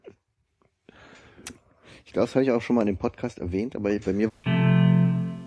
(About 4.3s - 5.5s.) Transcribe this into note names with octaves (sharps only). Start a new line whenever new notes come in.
C3 F3 A3